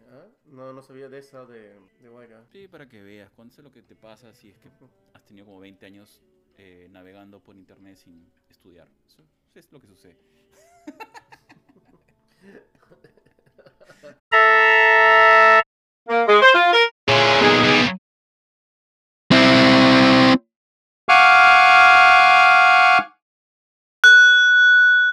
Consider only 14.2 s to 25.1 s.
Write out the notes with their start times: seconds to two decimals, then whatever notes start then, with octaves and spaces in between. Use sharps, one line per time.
14.32 A4 E5 A#5
16.09 A#3
16.27 G#3
16.42 C5
16.54 F4
16.73 A#4
17.08 A#2 D3 E4 F4 G#4 C#5
17.42 B3 D#4 G#4
17.63 C#2 G3
19.31 C4 E4
21.09 F5 F#5 G#5 C#6 D6 F6
24.04 F#6